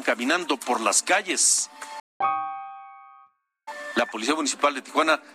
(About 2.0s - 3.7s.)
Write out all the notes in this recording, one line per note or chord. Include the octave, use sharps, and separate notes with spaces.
G5 C#6 D#6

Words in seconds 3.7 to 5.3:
La Policía Municipal de Tijuana